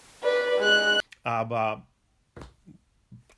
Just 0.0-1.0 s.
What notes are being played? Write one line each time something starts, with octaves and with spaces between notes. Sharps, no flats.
B4 D5
G#3 F#6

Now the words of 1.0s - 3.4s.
Aber